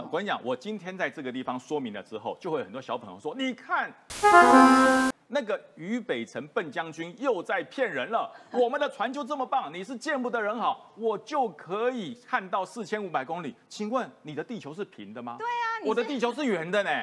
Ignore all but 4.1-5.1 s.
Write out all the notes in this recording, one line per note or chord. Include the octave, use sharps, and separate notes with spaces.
G#4
F4
B3
C4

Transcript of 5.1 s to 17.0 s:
那个于北辰笨将军又在骗人了， 我们的船就这么棒，你是见不得人好，我就可以看到四千五百公里。请问你的地球是平的吗？对啊我的地球是圆的呢。